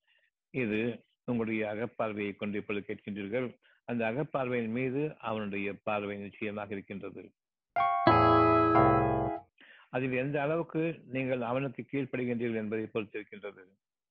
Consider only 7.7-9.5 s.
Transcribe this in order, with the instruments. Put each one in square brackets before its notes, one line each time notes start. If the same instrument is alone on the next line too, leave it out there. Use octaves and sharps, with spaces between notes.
[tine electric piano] F5 G5 C#6
[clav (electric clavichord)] E2 A2 [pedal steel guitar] E4 G#4 [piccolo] E6
[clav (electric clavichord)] C2 A2 [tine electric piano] F5 G5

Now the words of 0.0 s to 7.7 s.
இது உங்களுடைய அகப்பார்வையை கொண்டு இப்பொழுது கேட்கின்றீர்கள். அந்த அகப்பார்வையின் மீது அவனுடைய பார்வை நிச்சயமாக இருக்கின்றது.